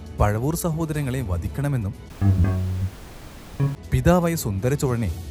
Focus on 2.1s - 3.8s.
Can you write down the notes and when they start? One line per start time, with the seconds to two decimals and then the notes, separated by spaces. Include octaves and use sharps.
2.22 G2
2.29 F#2
2.37 E2
2.44 F#2
3.60 C#3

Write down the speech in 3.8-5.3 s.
പിതാവായ സുന്ദരചോഴനെ